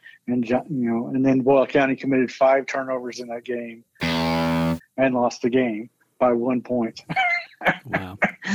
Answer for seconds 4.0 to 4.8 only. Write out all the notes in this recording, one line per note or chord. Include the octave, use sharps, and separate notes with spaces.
E2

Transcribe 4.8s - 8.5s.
and lost the game by one point. wow.